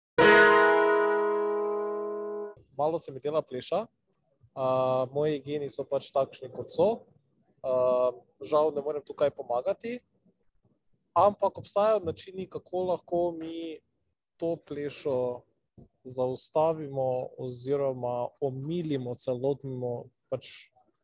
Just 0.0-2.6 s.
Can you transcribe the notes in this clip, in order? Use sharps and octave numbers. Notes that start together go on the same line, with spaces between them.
G#3 E4 A#4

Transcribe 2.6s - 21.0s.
malo se mi dela pleša. Uh, moji geni so pač takšni, kot so. Uh, žal ne morem tukaj pomagati, ampak obstajajo načini, kako lahko mi to plešo zaustavimo, oziroma omilimo celotno pač